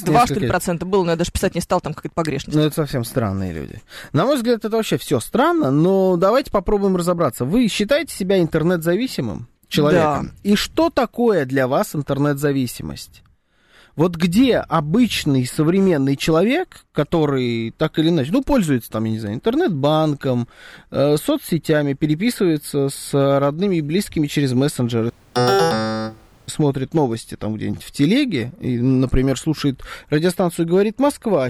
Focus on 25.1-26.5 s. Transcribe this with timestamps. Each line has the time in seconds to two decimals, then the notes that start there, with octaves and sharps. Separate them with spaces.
25.36 B2
25.48 G3
25.59 E3
25.71 A2